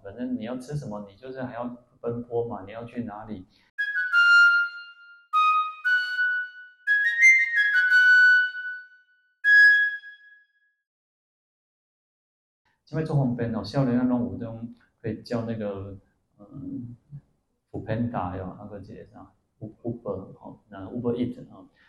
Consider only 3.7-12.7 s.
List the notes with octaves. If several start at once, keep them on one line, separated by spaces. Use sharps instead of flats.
G#6
F#6
F6
D#6
F#6
G#6
A#6
C7
A#6
G#6
F#6
F#6
G#6